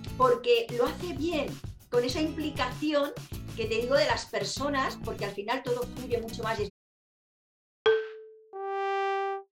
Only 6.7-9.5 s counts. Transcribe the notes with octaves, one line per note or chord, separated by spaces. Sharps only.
A4
G4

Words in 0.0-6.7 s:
Porque lo hace bien, con esa implicación que te digo de las personas, porque al final todo fluye mucho más y es